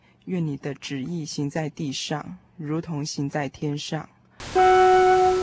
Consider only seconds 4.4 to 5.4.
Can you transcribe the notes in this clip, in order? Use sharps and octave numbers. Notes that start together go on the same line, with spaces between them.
F#4 F#5 E6